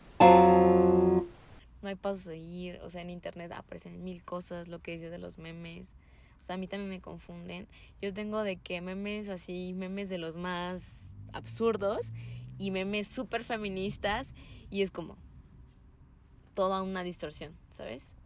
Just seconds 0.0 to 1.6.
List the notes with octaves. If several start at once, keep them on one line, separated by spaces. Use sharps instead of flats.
F2 F3 F#3 F5 A5